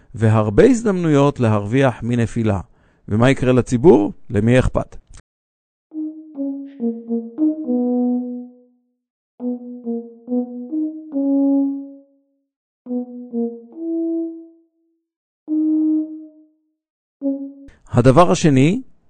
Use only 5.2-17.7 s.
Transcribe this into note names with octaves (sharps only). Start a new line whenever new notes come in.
D#4
C#4
A#3
A#3
D#4
B3
B3
A#3
B3
D#4
C#4
B3
A#3
E4
D#4
C#4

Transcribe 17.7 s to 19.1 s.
הדבר השני